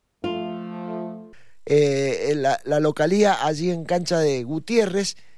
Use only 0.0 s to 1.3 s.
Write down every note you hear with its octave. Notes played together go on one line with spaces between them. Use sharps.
F3 A3 F4